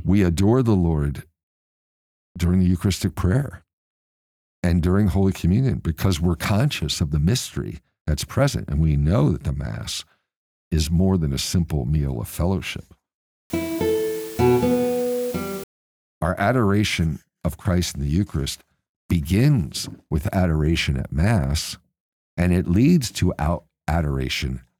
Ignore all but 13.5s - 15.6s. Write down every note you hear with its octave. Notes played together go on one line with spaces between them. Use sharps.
E4
A4
B2
B3
G3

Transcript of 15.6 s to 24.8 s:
Our adoration of Christ in the Eucharist begins with adoration at Mass and it leads to out adoration